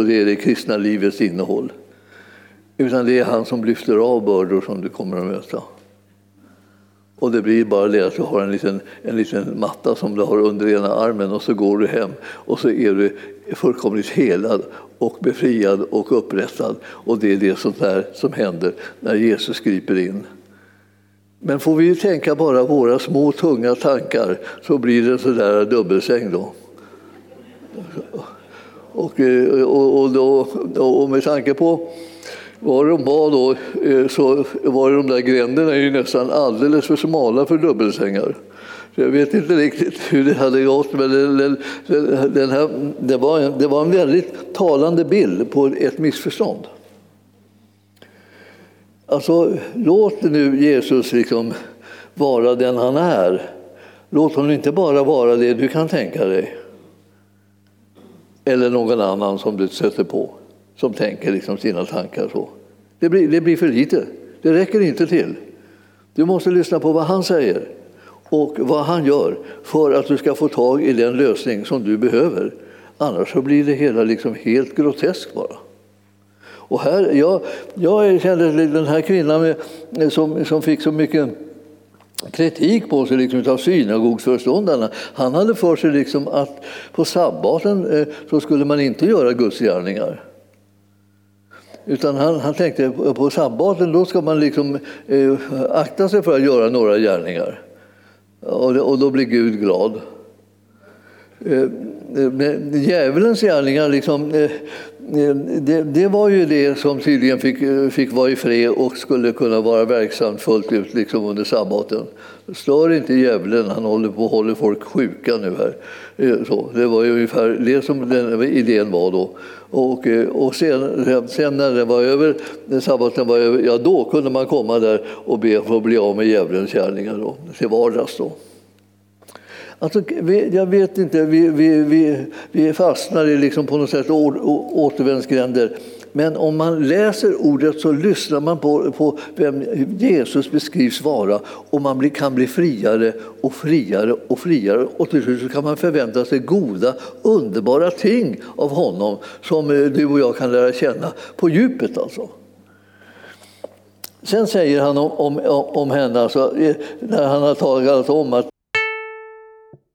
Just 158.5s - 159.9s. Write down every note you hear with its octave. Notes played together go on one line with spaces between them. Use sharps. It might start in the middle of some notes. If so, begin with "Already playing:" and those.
A4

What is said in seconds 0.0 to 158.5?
och det är det kristna livets innehåll. Utan det är han som lyfter av bördor som du kommer att möta. Och det blir bara det att du har en liten, en liten matta som du har under ena armen och så går du hem och så är du fullkomligt helad och befriad och upprättad. Och det är det sånt där som händer när Jesus griper in. Men får vi tänka bara våra små tunga tankar så blir det så där dubbelsäng då. Och, eh, och, och, då, och med tanke på var de var då eh, så var de där gränderna ju nästan alldeles för smala för dubbelsängar. Jag vet inte riktigt hur det hade gått, men den, den här, det, var en, det var en väldigt talande bild på ett missförstånd. Alltså, låt nu Jesus liksom vara den han är. Låt honom inte bara vara det du kan tänka dig. Eller någon annan som du sätter på, som tänker liksom sina tankar så. Det blir, det blir för lite. Det räcker inte till. Du måste lyssna på vad han säger och vad han gör för att du ska få tag i den lösning som du behöver. Annars så blir det hela liksom helt groteskt bara. Och här, jag, jag kände den här kvinnan med, som, som fick så mycket kritik på sig liksom av synagogsföreståndarna. Han hade för sig liksom att på sabbaten eh, så skulle man inte göra gudsgärningar. Utan han, han tänkte på sabbaten då ska man liksom, eh, akta sig för att göra några gärningar. Och, och då blir Gud glad. Eh djävulens gärningar liksom, eh, eh, det, det, var ju det som tydligen fick, eh, fick vara i fred och skulle kunna vara verksamt fullt ut liksom under sabbaten. Stör inte djävulen, han håller på håller folk sjuka nu här. Så, det var ju ungefär det som den idén var då. Och, och sen, sen när det var över, när sabbaten var över, ja då kunde man komma där och be för att bli av med djävulens gärningar då, till vardags. Då. Alltså, jag vet inte, vi, vi, vi, vi fastnar i liksom på något sätt återvändsgränder. Men om man läser ordet så lyssnar man på, på vem Jesus beskrivs vara och man blir, kan bli friare och friare och friare. Och till slut kan man förvänta sig goda, underbara ting av honom som eh, du och jag kan lära känna på djupet. Alltså. Sen säger han om, om, om henne, alltså, eh, när han har talat om att